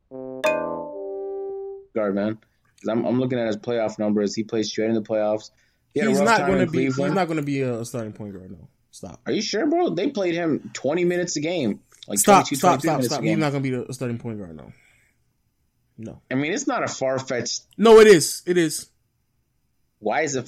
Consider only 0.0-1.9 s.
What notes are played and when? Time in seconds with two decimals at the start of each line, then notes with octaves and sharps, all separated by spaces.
0.12 C3
0.44 E2 D4 C5 D#5 D#7
0.95 G4